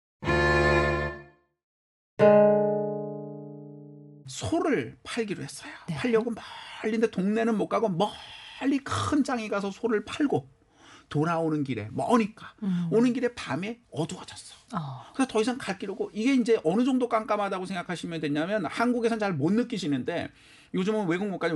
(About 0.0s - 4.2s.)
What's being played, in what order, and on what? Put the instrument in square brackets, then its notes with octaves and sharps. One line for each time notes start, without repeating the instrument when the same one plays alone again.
[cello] D2 F4
[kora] D3 G#3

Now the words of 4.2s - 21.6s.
소를 팔기로 했어요 네. 팔려고 멀리인데 동네는 못 가고 멀리 큰 장에 가서 소를 팔고 돌아오는 길에 머니까 음. 오는 길에 밤에 어두워졌어 어. 그래서 더 이상 갈 길 없고 이게 이제 어느 정도 깜깜하다고 생각하시면 되냐면 한국에선 잘 못 느끼시는데 요즘은 외국 못 가죠.